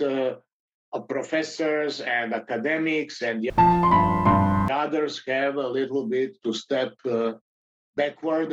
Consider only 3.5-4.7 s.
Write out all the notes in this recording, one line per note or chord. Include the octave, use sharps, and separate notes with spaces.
F3 A5
C6
G2 B5
G2 C6